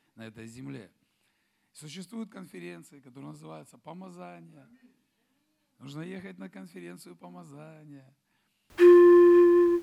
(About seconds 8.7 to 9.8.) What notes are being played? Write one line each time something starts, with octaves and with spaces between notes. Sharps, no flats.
F4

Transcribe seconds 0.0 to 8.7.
на этой земле. Существуют конференции, которые называются «Помазание». Нужно ехать на конференцию помазания.